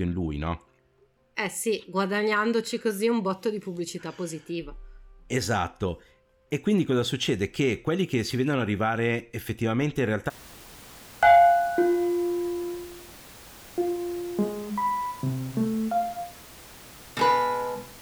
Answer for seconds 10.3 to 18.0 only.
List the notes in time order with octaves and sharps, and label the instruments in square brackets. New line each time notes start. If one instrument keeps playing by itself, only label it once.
[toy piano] F5 F#5 G#5 [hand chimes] F#6
[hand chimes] F4
[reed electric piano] F4
G#3
B5
C3
A3
F5
[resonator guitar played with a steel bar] B2 G#3 B4